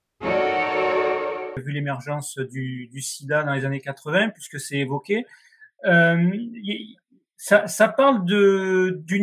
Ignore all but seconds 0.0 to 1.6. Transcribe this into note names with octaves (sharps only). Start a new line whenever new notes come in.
D#4 F#4 A4 A#4 C#5 D5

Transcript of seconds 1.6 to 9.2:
vu l'émergence du, du, sida dans les années 80, puisque c'est évoqué. ça, ça parle d'une